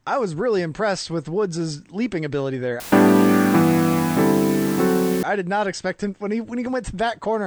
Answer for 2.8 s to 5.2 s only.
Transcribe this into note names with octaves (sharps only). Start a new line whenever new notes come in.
A2 G3 B3 D4 G4
G2 E3 B3
D3 G3 C4 E4 A4
F#3 C4 F#4 A4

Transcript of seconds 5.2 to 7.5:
I did not expect him when he when he went to that corner.